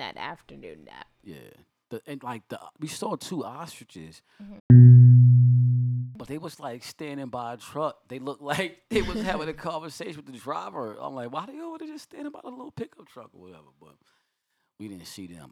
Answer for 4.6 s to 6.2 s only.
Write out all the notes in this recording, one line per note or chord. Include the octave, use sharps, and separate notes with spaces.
B2